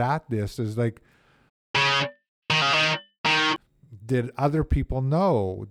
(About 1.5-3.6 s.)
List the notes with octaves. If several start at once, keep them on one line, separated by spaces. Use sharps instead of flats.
C#3
D#3
C#3
D#3
D#3